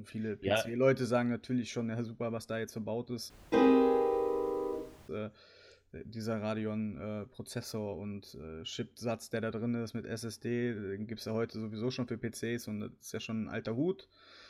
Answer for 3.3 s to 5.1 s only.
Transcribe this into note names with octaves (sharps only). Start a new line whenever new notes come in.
C4 D#4 G4 G#4 A#4 B4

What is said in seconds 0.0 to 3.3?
Viele Ja. PC-Leute sagen natürlich schon, ja super, was da jetzt verbaut ist.